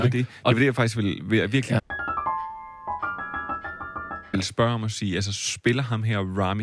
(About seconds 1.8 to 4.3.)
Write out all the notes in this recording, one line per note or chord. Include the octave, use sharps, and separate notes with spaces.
G#6
F6
E6
D6
A5 C6
G#5 B5
D6 F6
E6 G#6
E6 G#6
E6 G#6
F6 A6
D6 F6
D6 F6
E6 G#6